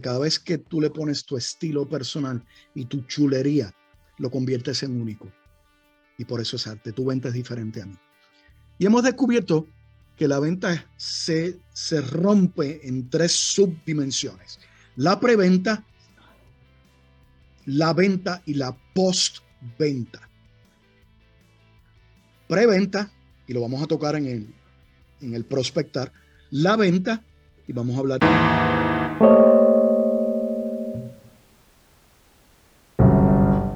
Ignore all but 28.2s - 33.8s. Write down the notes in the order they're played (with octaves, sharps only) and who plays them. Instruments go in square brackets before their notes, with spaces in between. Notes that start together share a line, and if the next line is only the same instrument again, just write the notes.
[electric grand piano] D#2 G#2 E3
[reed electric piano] A3 A#3 G4 C5 C#5 D#5
[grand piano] G1 C2 F#2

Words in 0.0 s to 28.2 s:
cada vez que tú le pones tu estilo personal y tu chulería, lo conviertes en único. Y por eso es arte. Tu venta es diferente a mí. Y hemos descubierto que la venta se, se rompe en tres subdimensiones. La preventa, la venta y la postventa. Preventa, y lo vamos a tocar en el, en el prospectar, la venta, y vamos a hablar